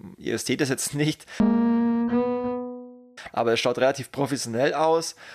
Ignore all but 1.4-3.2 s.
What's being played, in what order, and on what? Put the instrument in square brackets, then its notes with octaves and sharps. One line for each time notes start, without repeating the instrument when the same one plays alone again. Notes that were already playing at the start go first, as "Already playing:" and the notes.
Already playing: [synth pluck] G#3 [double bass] A#3
[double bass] B3